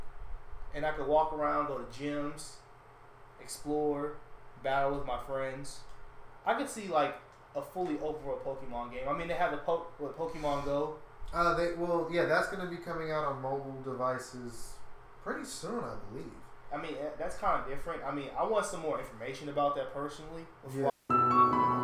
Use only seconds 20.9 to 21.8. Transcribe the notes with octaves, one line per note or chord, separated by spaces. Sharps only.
B2 E6
C#6
B2 B5